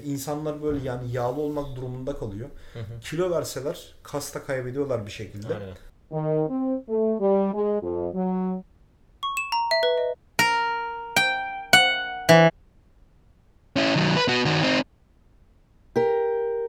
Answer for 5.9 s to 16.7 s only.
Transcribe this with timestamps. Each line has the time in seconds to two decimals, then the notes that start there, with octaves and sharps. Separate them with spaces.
6.11 D#3
6.48 C4
6.87 A3
7.19 G3
7.52 G#3
7.81 F2
8.13 F#3
9.23 C#6
9.37 E7
9.52 A#5
9.71 E5
9.83 B4
9.98 D#5
10.39 A#4
11.16 G5
11.73 F#5
12.29 E3
13.76 C#4 E4
13.96 D#3 F#3
14.16 B4
14.28 B3 F#4
14.45 D#3 F#4
14.62 C4 D#4
15.96 G4 A#4